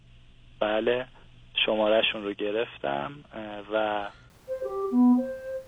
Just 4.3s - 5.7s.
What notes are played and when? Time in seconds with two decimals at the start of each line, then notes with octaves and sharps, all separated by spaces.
4.48 C5
4.63 G4
4.91 B3
5.17 C5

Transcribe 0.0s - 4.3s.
بله. شمارهشون رو گرفتم و